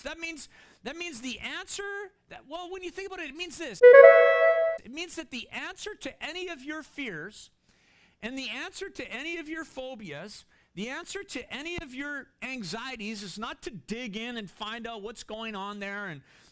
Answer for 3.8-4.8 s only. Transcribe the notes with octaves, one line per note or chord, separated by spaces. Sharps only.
B4
C#5
E5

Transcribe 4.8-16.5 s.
It means that the answer to any of your fears and the answer to any of your phobias, the answer to any of your anxieties is not to dig in and find out what's going on there and,